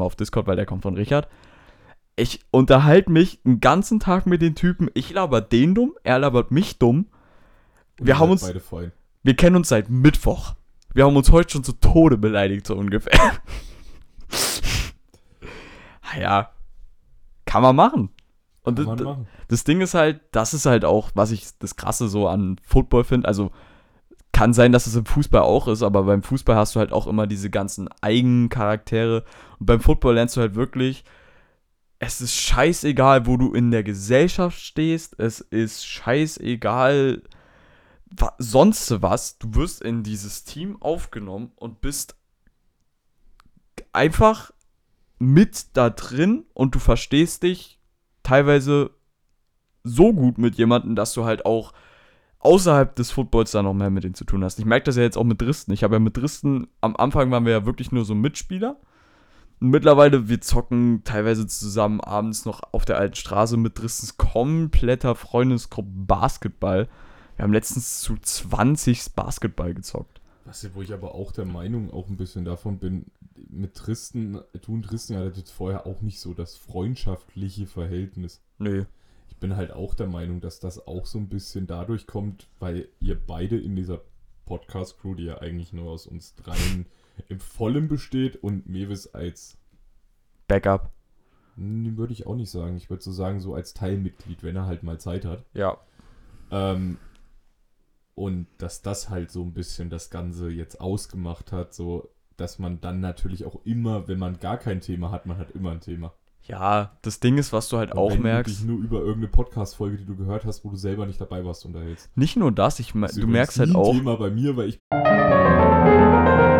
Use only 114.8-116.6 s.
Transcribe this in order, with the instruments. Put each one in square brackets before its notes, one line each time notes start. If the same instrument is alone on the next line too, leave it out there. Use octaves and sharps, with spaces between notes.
[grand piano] D3 F5
D#5
G#3
D5
F#2 C#5
E2 C5
A4
A3
A4
E2 G#4
G#3 A4
A#4
F4
C5
D#3 A#4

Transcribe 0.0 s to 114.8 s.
mal auf Discord, weil der kommt von Richard. Ich unterhalte mich einen ganzen Tag mit den Typen. Ich laber den dumm, er labert mich dumm. Wir ihr haben uns- beide fein. Wir kennen uns seit Mittwoch. Wir haben uns heute schon zu Tode beleidigt, so ungefähr. Ah ja, kann man machen. Und das, machen. das Ding ist halt, das ist halt auch, was ich das Krasse so an Football finde. Also kann sein, dass es im Fußball auch ist, aber beim Fußball hast du halt auch immer diese ganzen Eigencharaktere. Und beim Football lernst du halt wirklich, es ist scheißegal, wo du in der Gesellschaft stehst. Es ist scheißegal, wa sonst was. Du wirst in dieses Team aufgenommen und bist einfach mit da drin und du verstehst dich teilweise so gut mit jemandem, dass du halt auch außerhalb des Footballs da noch mehr mit denen zu tun hast. Ich merke das ja jetzt auch mit Dristen. Ich habe ja mit Dristen, am Anfang waren wir ja wirklich nur so Mitspieler. Und mittlerweile, wir zocken teilweise zusammen abends noch auf der alten Straße mit Dristens kompletter Freundesgruppe Basketball. Wir haben letztens zu 20 Basketball gezockt. Was, wo ich aber auch der Meinung auch ein bisschen davon bin, mit Tristen, du und Tristen hattet vorher auch nicht so das freundschaftliche Verhältnis. Nö. Ich bin halt auch der Meinung, dass das auch so ein bisschen dadurch kommt, weil ihr beide in dieser Podcast-Crew, die ja eigentlich nur aus uns dreien im Vollen besteht und Mewis als, Backup. würde ich auch nicht sagen, ich würde so sagen, so als Teilmitglied, wenn er halt mal Zeit hat. Ja. Ähm, und dass das halt so ein bisschen das Ganze jetzt ausgemacht hat, so dass man dann natürlich auch immer, wenn man gar kein Thema hat, man hat immer ein Thema. Ja, das Ding ist, was du halt Und auch wenn du merkst, dich nur über irgendeine Podcast-Folge, die du gehört hast, wo du selber nicht dabei warst, unterhältst. nicht nur das, ich, Das du merkst halt auch, ein Thema bei mir, weil ich